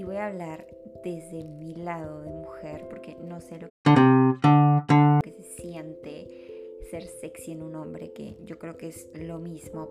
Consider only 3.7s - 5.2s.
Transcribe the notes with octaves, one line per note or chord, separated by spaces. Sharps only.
D3
C3
D3
D3